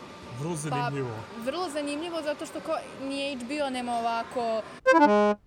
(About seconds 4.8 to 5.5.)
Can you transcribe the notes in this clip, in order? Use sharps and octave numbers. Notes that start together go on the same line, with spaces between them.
C5
E4
D4
G#3